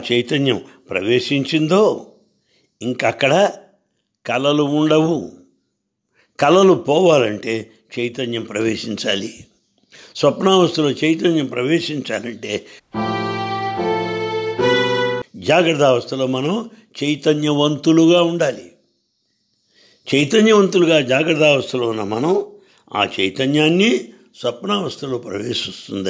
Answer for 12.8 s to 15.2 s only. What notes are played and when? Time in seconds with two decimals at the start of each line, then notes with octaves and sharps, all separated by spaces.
12.94 A2 F3 A3 G4
13.77 A2 F3 A3 A4
14.58 B2 G3 C4 B4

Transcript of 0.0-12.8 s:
చైతన్యం ప్రవేశించిందో ఇంకక్కడ కలలు ఉండవు. కలలు పోవాలంటే చైతన్యం ప్రవేశించాలి. స్వప్నావస్థలో చైతన్యం ప్రవేశించాలంటే